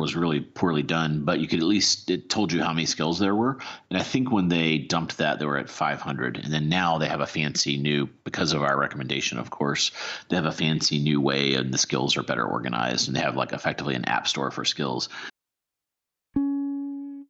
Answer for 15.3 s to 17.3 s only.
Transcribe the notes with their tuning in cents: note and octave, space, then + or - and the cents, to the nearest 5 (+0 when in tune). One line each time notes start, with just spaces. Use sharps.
C#4 +20